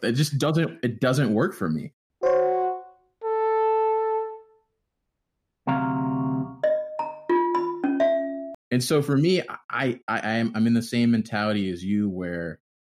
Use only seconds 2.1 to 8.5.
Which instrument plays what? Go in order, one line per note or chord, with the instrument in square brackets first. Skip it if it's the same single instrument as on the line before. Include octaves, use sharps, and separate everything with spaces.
[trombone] F#4 [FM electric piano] C5 C#5
[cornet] A4
[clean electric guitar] D2 C3 F#3 F5 A#5
[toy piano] D#5
A#5
F4
B5
C#4
E5